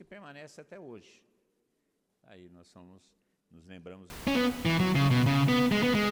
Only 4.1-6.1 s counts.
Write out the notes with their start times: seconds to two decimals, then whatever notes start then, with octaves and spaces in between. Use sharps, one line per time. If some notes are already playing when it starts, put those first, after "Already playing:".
4.27 C#4
4.35 B3
4.65 E3
4.80 F#3
4.95 C#3
5.11 B2
5.26 C#3
5.49 B3
5.72 G#3
5.83 B3
5.95 G#3